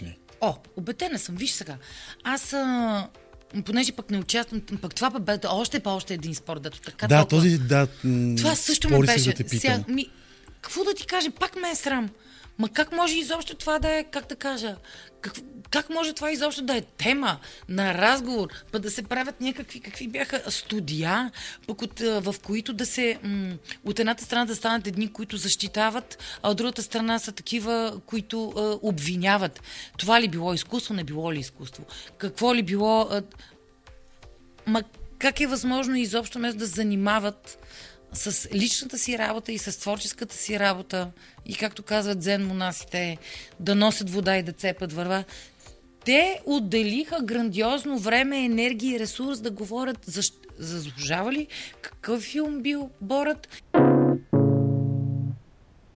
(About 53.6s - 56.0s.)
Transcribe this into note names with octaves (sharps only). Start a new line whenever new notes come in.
C#3 B3 C4 D#4 F4
A2 C#3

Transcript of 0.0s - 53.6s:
ли? О, убедена съм. Виж сега. Аз, а, понеже пък не участвам, пък това пък бе още по още един спорт, дето така да, толкова... този, да. Това също ме беше. Сега, ми, какво да ти кажа? Пак ме е срам. Ма как може изобщо това да е, как да кажа, как, как може това изобщо да е тема на разговор, па да се правят някакви, какви бяха студия, пък от, в които да се, м- от едната страна да станат едни, които защитават, а от другата страна са такива, които а, обвиняват. Това ли било изкуство, не било ли изкуство? Какво ли било... А, Ма как е възможно изобщо вместо да занимават с личната си работа и с творческата си работа и както казват зен монасите, да носят вода и да цепат върва. Те отделиха грандиозно време, енергия и ресурс да говорят за, заслужава ли, какъв филм бил Борът